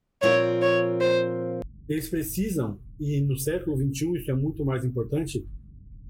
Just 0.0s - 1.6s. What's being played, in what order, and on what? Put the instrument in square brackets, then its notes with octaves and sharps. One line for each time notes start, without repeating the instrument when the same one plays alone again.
[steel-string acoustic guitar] A#2 F3 C4 F4 A#4 [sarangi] C#5
[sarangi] C#5
C5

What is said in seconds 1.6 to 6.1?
Eles precisam, e no século XXI isso é muito mais importante,